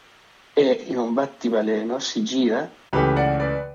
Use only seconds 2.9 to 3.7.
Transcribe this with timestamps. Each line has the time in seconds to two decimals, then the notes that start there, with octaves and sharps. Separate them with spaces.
2.93 C#2 C#3 E3 A3 G4 B4
3.16 D5 F#5
3.40 B4 D5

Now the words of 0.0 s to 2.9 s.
e in un battibaleno si gira